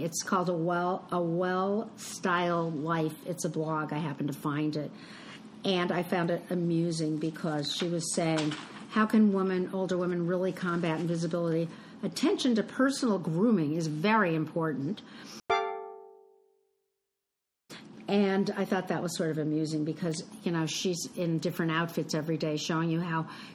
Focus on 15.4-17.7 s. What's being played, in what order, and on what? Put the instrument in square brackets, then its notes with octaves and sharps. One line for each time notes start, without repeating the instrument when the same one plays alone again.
[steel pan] G4 A4 F5 D6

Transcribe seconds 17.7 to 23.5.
And I thought that was sort of amusing because you know she's in different outfits every day, showing you how